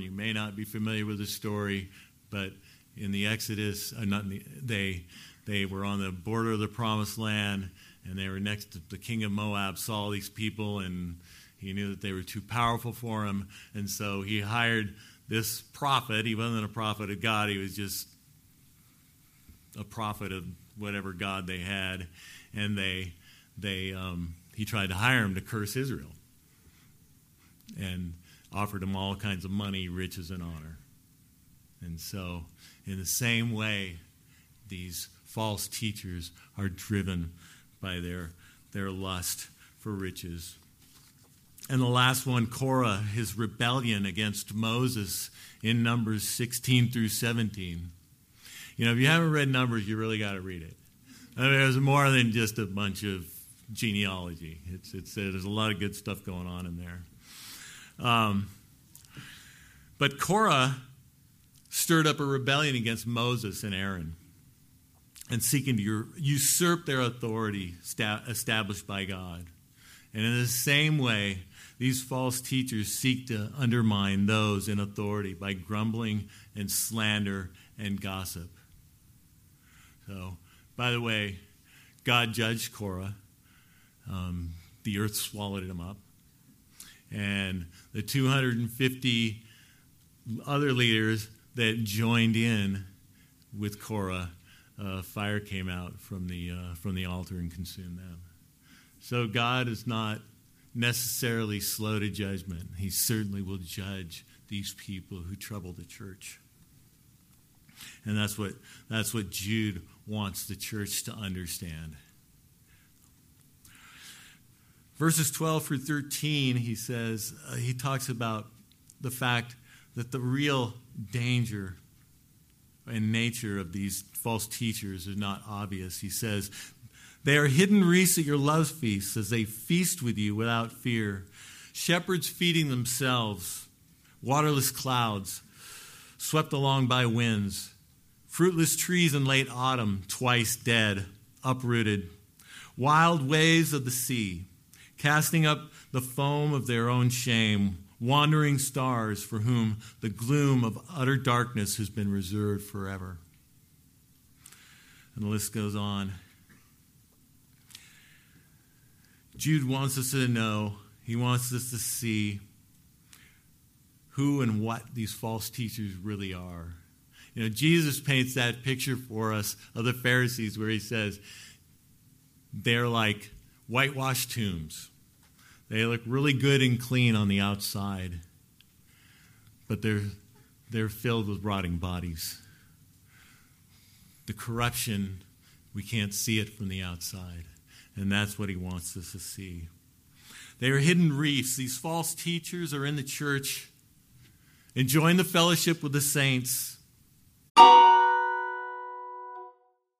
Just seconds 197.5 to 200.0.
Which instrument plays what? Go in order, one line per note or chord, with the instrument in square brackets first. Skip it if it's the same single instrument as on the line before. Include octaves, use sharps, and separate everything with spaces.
[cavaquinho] F#4 B4 A#5 D6